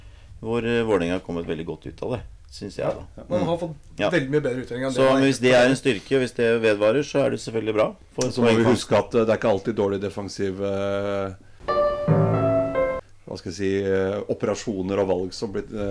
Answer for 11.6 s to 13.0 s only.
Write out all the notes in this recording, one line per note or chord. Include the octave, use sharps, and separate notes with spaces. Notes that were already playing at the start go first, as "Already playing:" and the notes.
D5
A1
E5
C5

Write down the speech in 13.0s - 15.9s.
Hva skal jeg si operasjoner og valg som, blir,